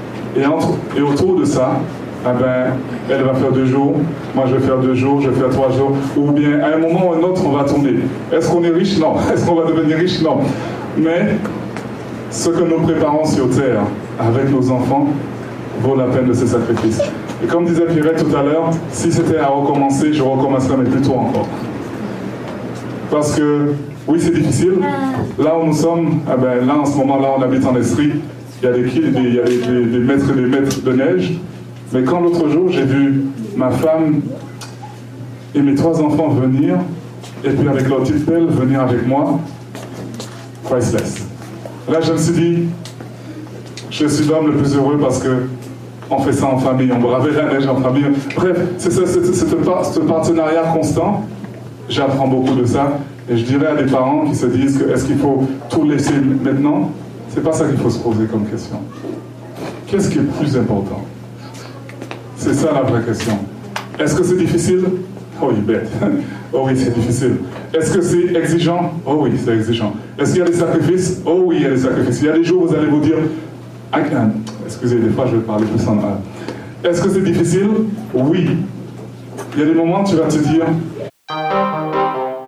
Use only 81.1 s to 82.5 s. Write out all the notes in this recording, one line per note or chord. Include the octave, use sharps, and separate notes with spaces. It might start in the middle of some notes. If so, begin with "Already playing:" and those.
D#3 G5
G3 C4
D#3
G3 C4
C3